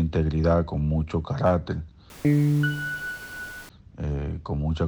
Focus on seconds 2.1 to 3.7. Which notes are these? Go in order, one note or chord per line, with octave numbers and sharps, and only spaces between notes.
D3
F#6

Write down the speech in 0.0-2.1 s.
integridad, con mucho carácter,